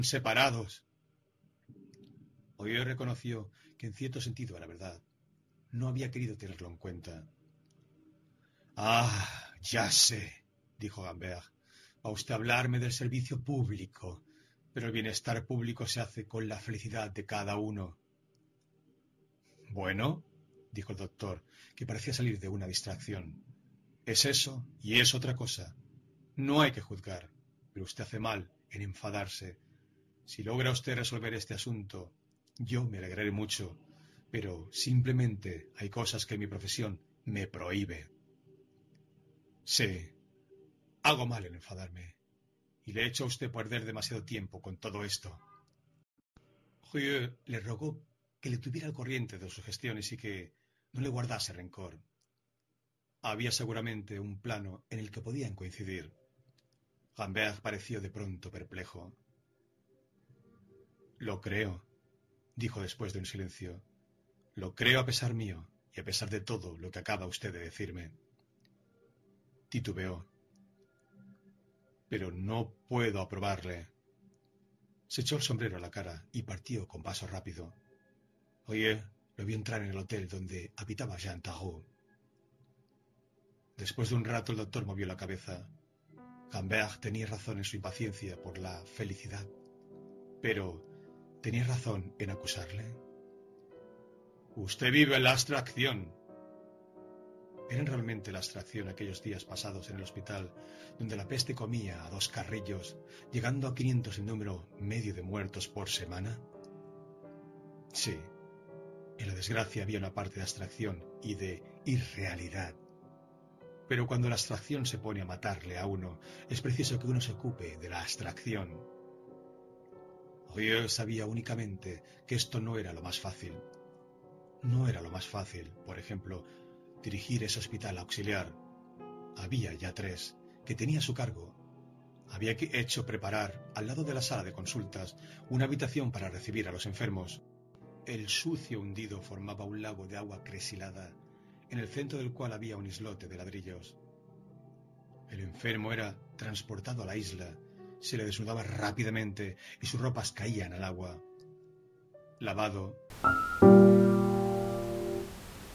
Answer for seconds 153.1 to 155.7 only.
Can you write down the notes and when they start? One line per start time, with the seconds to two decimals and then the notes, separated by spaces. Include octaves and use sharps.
153.24 E6 F6
153.62 A#2 G3 G4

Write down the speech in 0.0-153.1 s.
separados. Hoy reconoció que en cierto sentido era verdad. No había querido tenerlo en cuenta. Ah, ya sé, dijo Gambert. Va usted hablarme del servicio público, pero el bienestar público se hace con la felicidad de cada uno. Bueno, dijo el doctor, que parecía salir de una distracción. Es eso y es otra cosa. No hay que juzgar, pero usted hace mal en enfadarse. Si logra usted resolver este asunto, yo me alegraré mucho, pero simplemente hay cosas que mi profesión me prohíbe. Sí, hago mal en enfadarme, y le he hecho a usted perder demasiado tiempo con todo esto. Rieu le rogó que le tuviera al corriente de sus gestiones y que no le guardase rencor. Había seguramente un plano en el que podían coincidir. Gambert pareció de pronto perplejo. Lo creo, dijo después de un silencio. Lo creo a pesar mío y a pesar de todo lo que acaba usted de decirme. Titubeó. Pero no puedo aprobarle. Se echó el sombrero a la cara y partió con paso rápido. Oye, lo vi entrar en el hotel donde habitaba Jean Tarot. Después de un rato el doctor movió la cabeza. Gambert tenía razón en su impaciencia por la felicidad, pero ¿tenía razón en acusarle? Usted vive la abstracción. Eran realmente la abstracción aquellos días pasados en el hospital, donde la peste comía a dos carrillos, llegando a quinientos en número medio de muertos por semana. Sí, en la desgracia había una parte de abstracción y de irrealidad. Pero cuando la abstracción se pone a matarle a uno, es preciso que uno se ocupe de la abstracción. Rieu sabía únicamente que esto no era lo más fácil. No era lo más fácil, por ejemplo, dirigir ese hospital auxiliar. Había ya tres que tenía a su cargo. Había hecho preparar, al lado de la sala de consultas, una habitación para recibir a los enfermos. El sucio hundido formaba un lago de agua cresilada en el centro del cual había un islote de ladrillos. El enfermo era transportado a la isla, se le desnudaba rápidamente y sus ropas caían al agua. Lavado,